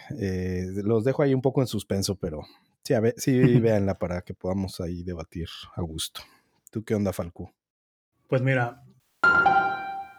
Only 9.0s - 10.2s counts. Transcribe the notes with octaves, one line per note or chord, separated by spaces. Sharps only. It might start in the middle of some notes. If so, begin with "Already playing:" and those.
F6
F6
G5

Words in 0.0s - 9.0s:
Eh, los dejo ahí un poco en suspenso, pero sí, a ver, sí, véanla para que podamos ahí debatir a gusto. ¿Tú qué onda, Falco? Pues mira,